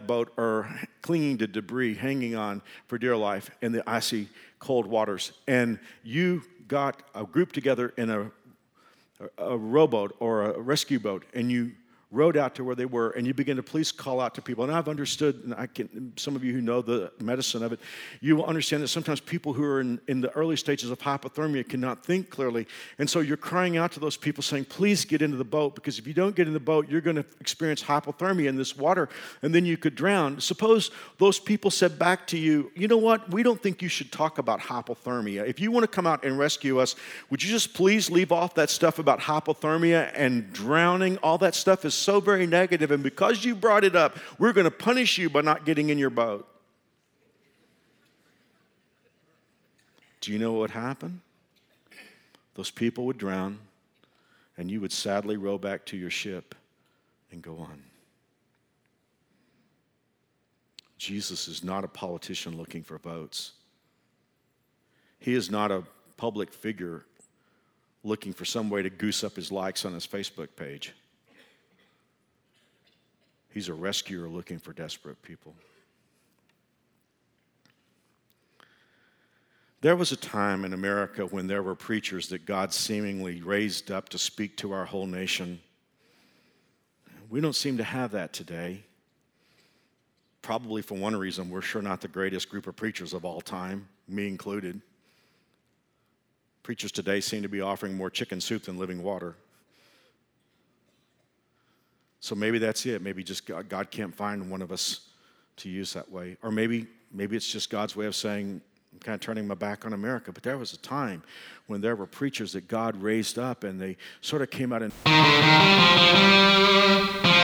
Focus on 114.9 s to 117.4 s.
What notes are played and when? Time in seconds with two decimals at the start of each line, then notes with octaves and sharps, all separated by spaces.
115.06 D#3
115.24 D3
115.42 D#3
115.61 G3
115.79 F3
115.98 F3
116.15 G3
117.25 F3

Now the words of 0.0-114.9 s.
boat are clinging to debris, hanging on for dear life in the icy, cold waters. And you got a group together in a, a rowboat or a rescue boat, and you rode out to where they were and you begin to please call out to people. And i've understood and i can some of you who know the medicine of it you will understand that sometimes people who are in, in the early stages of hypothermia cannot think clearly. And so you're crying out to those people saying please get into the boat because if you don't get in the boat you're going to experience hypothermia in this water and then you could drown. Suppose those people said back to you you know what? We don't think you should talk about hypothermia. If you want to come out and rescue us would you just please leave off that stuff about hypothermia and drowning? All that stuff is so very negative, and because you brought it up, we're going to punish you by not getting in your boat. Do you know what would happen? Those people would drown, and you would sadly row back to your ship and go on. Jesus is not a politician looking for votes. He is not a public figure looking for some way to goose up his likes on his Facebook page. He's a rescuer looking for desperate people. There was a time in America when there were preachers that God seemingly raised up to speak to our whole nation. We don't seem to have that today. Probably for one reason, we're sure not the greatest group of preachers of all time, me included. Preachers today seem to be offering more chicken soup than living water. So maybe that's it. Maybe just God, God can't find one of us to use that way. Or maybe, maybe it's just God's way of saying, I'm kind of turning my back on America. But there was a time when there were preachers that God raised up and they sort of came out of